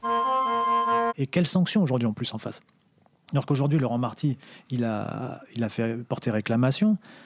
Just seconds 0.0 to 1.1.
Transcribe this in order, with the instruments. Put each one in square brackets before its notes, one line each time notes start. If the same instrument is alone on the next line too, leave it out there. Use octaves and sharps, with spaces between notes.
[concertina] A#3 [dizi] C6
[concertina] C4
A#3
A#3
A#3